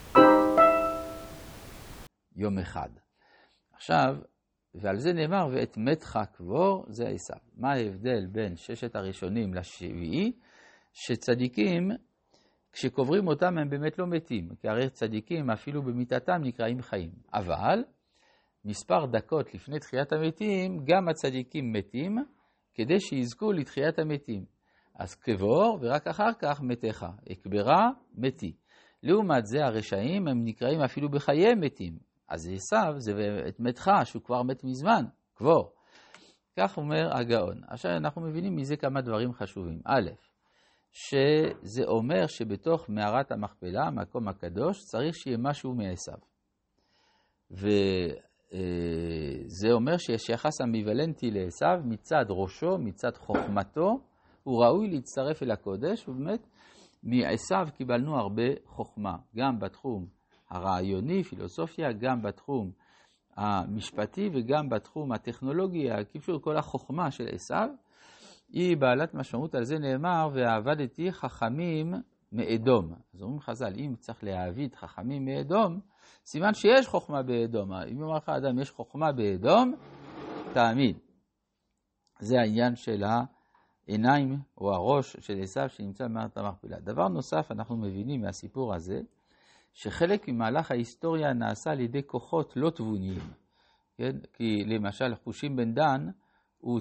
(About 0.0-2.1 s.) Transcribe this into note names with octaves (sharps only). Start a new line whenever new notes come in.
D#4 G4 C5 B5 E6
E5